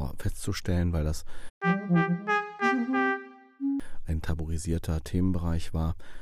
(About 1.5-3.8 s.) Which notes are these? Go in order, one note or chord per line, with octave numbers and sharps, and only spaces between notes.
F3 G4
G3
G#3
F3
E3 G4
F3
G#3
G#4
A#3 G4
C4
A#3
C4
G4
C#4